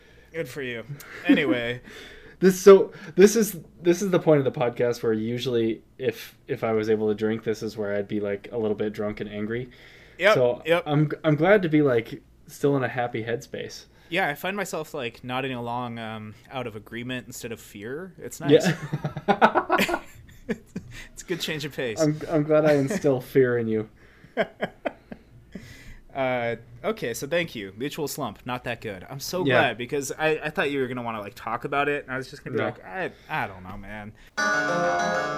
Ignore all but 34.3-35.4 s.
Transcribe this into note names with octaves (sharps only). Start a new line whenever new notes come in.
G#3 D4
D3
F3
F2
G#3
D3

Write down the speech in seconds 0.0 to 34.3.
good for you. Anyway, This so this is this is the point of the podcast where usually if if I was able to drink, this is where I'd be like a little bit drunk and angry. yep, so yep. I'm I'm glad to be like still in a happy headspace. yeah, I find myself like nodding along um, out of agreement instead of fear. It's nice. Yeah. it's a good change of pace. I'm I'm glad I instill fear in you. Uh, okay, so thank you. Mutual slump, not that good. I'm so Yeah. glad because I, I thought you were gonna want to like talk about it, and I was just gonna be No. like, I, I don't know, man.